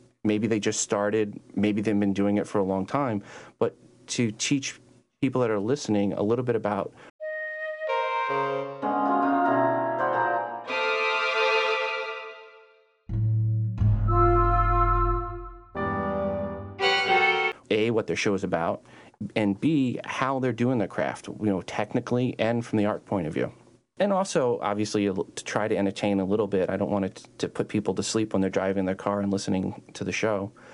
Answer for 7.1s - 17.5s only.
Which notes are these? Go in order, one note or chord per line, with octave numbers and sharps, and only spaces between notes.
D#5
A#4 C5 A#5
C#3
D3 G#3 B3 C#4
F4 F#4 G#4
C#3 D#4 F4 F5
B2 D3 E4 A#5
C5 D5 F#5 B5
A#2 A#3 G#4 A#5
A4 C5 E5 D6 D#6 F6
A2 F#3
F1 G#2
F4 E6
E2 G2 G3 G#3 D5 D6
G4 B4 C#5 F#5 F6 F#6
F#4 A4 A#4 G5